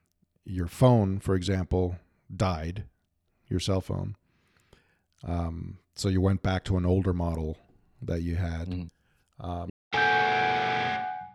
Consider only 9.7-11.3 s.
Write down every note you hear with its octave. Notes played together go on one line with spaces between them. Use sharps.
B2 A3 C#4 G4 F#5 G#5 G6